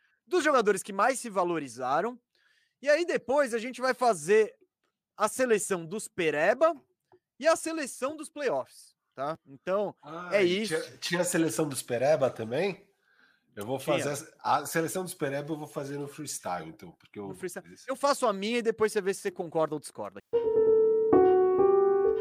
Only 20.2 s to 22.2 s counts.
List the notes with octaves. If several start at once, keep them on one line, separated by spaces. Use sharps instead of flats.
A#4
A4
A4
A4
F#4
G4
A4